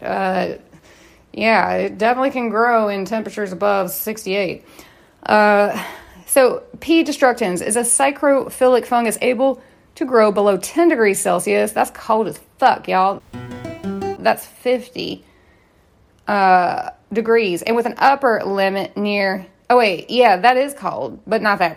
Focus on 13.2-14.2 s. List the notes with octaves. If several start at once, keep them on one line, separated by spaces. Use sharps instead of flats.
B2
B2
E4
G3
G4